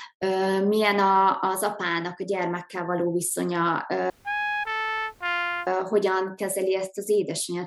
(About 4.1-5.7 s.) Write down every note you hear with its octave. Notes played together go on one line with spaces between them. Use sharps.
G#5
A4
F4